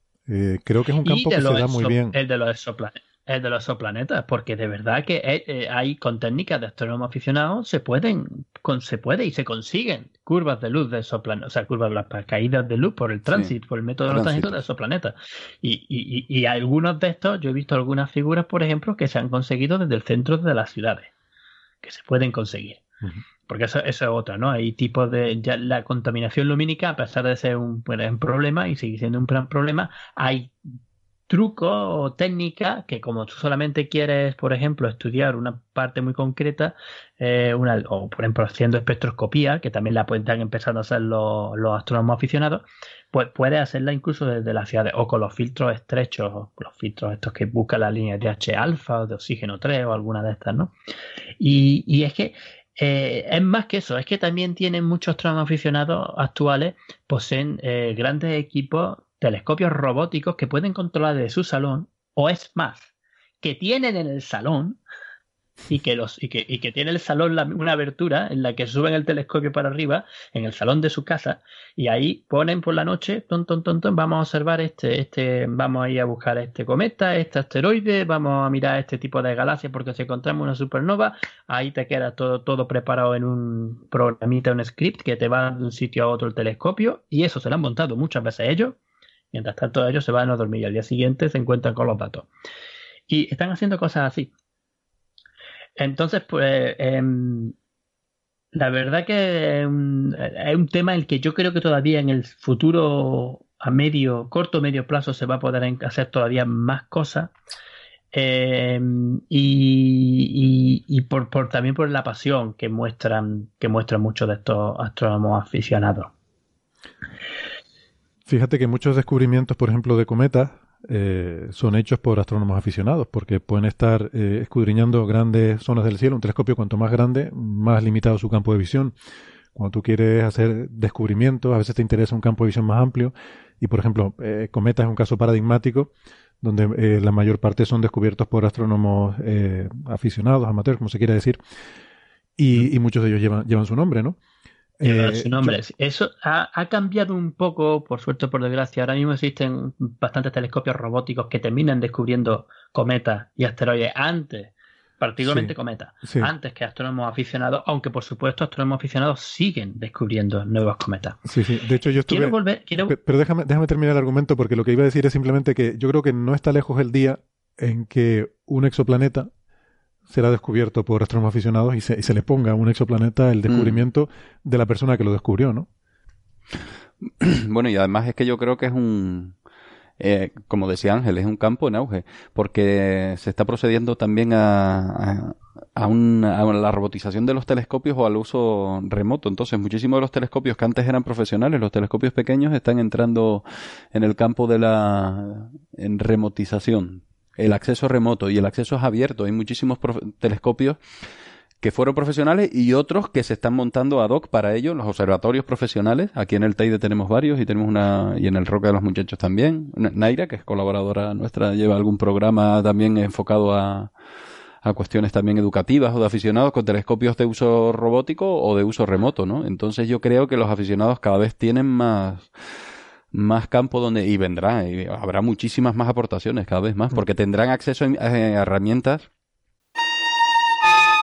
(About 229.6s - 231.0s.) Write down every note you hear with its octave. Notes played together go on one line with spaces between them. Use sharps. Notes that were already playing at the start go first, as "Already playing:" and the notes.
A#5
A5 D#6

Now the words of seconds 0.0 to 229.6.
Eh, creo que es un campo que se da muy bien. El de los exoplanetas de los exoplanetas, porque de verdad que eh, hay con técnicas de astrónomo aficionado se pueden, se puede y se consiguen curvas de luz de exoplanetas, o sea, curvas, las caídas de luz por el tránsito, por el método de los tránsitos de exoplanetas. Y, y, y, algunos de estos, yo he visto algunas figuras, por ejemplo, que se han conseguido desde el centro de las ciudades, que se pueden conseguir. Porque eso, eso, es otra, ¿no? Hay tipos de. Ya la contaminación lumínica, a pesar de ser un, un problema y sigue siendo un gran problema, hay trucos o técnicas que como tú solamente quieres, por ejemplo, estudiar una parte muy concreta, eh, o por ejemplo haciendo espectroscopía, que también la pueden empezando a hacer los, los astrónomos aficionados, pues puedes hacerla incluso desde la ciudad o con los filtros estrechos, los filtros estos que buscan la línea de H alfa o de oxígeno 3 o alguna de estas, ¿no? Y, y es que eh, es más que eso, es que también tienen muchos astrónomos aficionados actuales, poseen eh, grandes equipos telescopios robóticos que pueden controlar desde su salón, o es más, que tienen en el salón y que los y que, y que tiene el salón una abertura en la que suben el telescopio para arriba en el salón de su casa y ahí ponen por la noche ton, ton, ton, vamos a observar este este vamos a ir a buscar este cometa este asteroide vamos a mirar este tipo de galaxias porque si encontramos una supernova ahí te queda todo todo preparado en un programita un script que te va de un sitio a otro el telescopio y eso se lo han montado muchas veces ellos Mientras tanto, ellos se van a dormir y al día siguiente se encuentran con los datos. Y están haciendo cosas así. Entonces, pues, em, la verdad que es un, tema en el que yo creo que todavía en el futuro a medio, corto medio plazo se va a poder hacer todavía más cosas. Em, y, por, también por la pasión que muestran, que muestran muchos de estos astrónomos aficionados. Fíjate que muchos descubrimientos, por ejemplo, de cometas, eh, son hechos por astrónomos aficionados, porque pueden estar eh, escudriñando grandes zonas del cielo. Un telescopio, cuanto más grande, más limitado su campo de visión. Cuando tú quieres hacer descubrimientos, a veces te interesa un campo de visión más amplio. Y, por ejemplo, eh, cometas es un caso paradigmático, donde la mayor parte son descubiertos por astrónomos aficionados, amateurs, como se quiera decir. Y, y, muchos de ellos llevan, llevan su nombre, ¿no? Eh. Eso ha, cambiado un poco, por suerte o por desgracia. Ahora mismo existen bastantes telescopios robóticos que terminan descubriendo cometas y asteroides antes, particularmente cometas, antes que astrónomos aficionados, aunque por supuesto astrónomos aficionados siguen descubriendo nuevos cometas. Sí, sí. De hecho, yo estuve... Quiero volver... Pero déjame, déjame terminar el argumento porque lo que iba a decir es simplemente que yo creo que no está lejos el día en que un exoplaneta será descubierto por astrónomos aficionados y se, le ponga a un exoplaneta el mm. descubrimiento de la persona que lo descubrió, ¿no? Bueno, y además es que yo creo que es un, eh, como decía Ángel, es un campo en auge, porque se está procediendo también a, a, la robotización de los telescopios o al uso remoto. Entonces, muchísimos de los telescopios que antes eran profesionales, los telescopios pequeños, están entrando en el campo de la en remotización el acceso remoto y el acceso es abierto. Hay muchísimos telescopios que fueron profesionales y otros que se están montando ad hoc para ello, los observatorios profesionales. Aquí en el Teide tenemos varios y tenemos una, y en el Roca de los Muchachos también. Naira, que es colaboradora nuestra, lleva algún programa también enfocado a, a cuestiones también educativas o de aficionados con telescopios de uso robótico o de uso remoto, ¿no? Entonces yo creo que los aficionados cada vez tienen más, más campo donde y vendrá y habrá muchísimas más aportaciones cada vez más porque tendrán acceso a herramientas